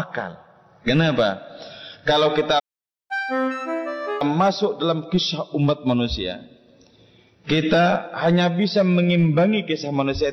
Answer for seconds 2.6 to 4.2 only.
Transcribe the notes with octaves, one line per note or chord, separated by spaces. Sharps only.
G5
C4
E6
E4
D5
G#4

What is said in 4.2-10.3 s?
masuk dalam kisah umat manusia, kita hanya bisa mengimbangi kisah manusia